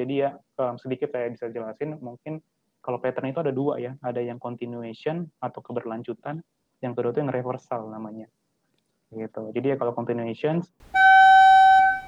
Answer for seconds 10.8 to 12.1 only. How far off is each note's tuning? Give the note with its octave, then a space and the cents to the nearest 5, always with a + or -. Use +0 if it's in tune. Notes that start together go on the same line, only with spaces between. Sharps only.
G5 -40